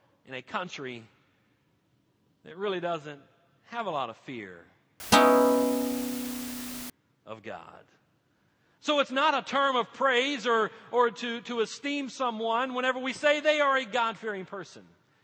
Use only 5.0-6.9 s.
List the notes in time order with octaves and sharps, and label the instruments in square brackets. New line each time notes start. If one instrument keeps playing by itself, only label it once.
[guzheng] B3 C#4 D#4 E4